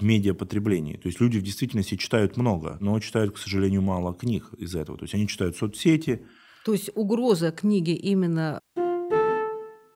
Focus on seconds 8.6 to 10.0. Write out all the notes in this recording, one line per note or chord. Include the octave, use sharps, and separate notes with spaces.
F4
A4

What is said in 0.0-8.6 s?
медиапотреблении. То есть люди в действительности читают много, но читают, к сожалению, мало книг из этого. То есть они читают соцсети, то есть угроза книги именно